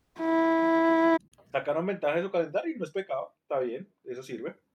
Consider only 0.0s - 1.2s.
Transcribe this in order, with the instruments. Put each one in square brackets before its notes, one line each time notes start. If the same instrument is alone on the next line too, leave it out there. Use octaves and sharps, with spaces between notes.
[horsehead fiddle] E4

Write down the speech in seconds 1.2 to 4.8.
Sacaron ventaja de su calendario y no es pecado, está bien, eso sirve.